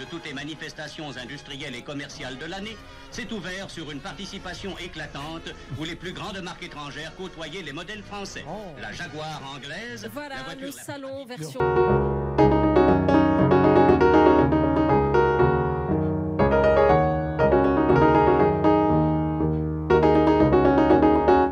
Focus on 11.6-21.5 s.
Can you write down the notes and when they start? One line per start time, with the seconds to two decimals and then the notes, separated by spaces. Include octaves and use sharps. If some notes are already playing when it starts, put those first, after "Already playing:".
Already playing: D#2 C#3 F#4 A#4
11.76 F#4 A#4
11.88 C#2 C#3
12.38 C#3 D#4 G#4
12.43 C#2
12.51 D#4
12.63 D#4
12.76 C#4 F#4
12.88 F#2 D#3 C#4
13.08 C#4
13.14 D#4
13.39 F#2 C#3 D#4
13.51 C#4 F#4
13.64 D#4 G#4
13.76 C#4 F#4
13.88 D#2 D#3 C#4 F#4
14.01 F#4 A#4
14.14 D#4 G#4
14.26 C#4 F#4
14.38 D#2 C#3 C#4
14.52 D#4
14.64 C#4
14.76 D#4
14.89 C#3 D#4 G#4
14.92 C#2
15.14 F#4 A#4
15.39 D#2 C#3 F#4 A#4
15.88 F#2 D#3
16.39 C#2 C#3 G#4 C#5
16.51 A#4 D#5
16.64 A#4 D#5
16.76 G#4 C#5
16.89 D#2 D#3 C#5 F#5
17.39 C#3 A#4 D#5
17.43 C#2
17.52 C#4 F#4
17.64 C#4
17.77 D#4
17.89 D#2 C#4 F#4
17.93 C#3 A#4
18.01 D#4 G#4
18.14 D#4 G#4
18.27 C#4 F#4
18.39 F#2 D#3 D#4 G#4
18.64 D#4 G#4
18.90 D#2 D#3
19.40 D#2 D#3
19.90 D#2 F#4 A#4
19.93 D#3
20.02 D#4 G#4
20.15 D#4
20.27 D#4 G#4
20.40 C#2 C#3 D#4
20.52 C#4 F#4
20.65 C#4 F#4
20.78 D#4
20.90 D#2 D#3 C#4 F#4
21.02 D#4 G#4
21.15 D#4
21.28 C#4 F#4